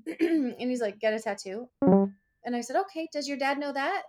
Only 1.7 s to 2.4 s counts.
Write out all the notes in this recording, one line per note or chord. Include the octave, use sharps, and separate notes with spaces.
C#4
F#3
G3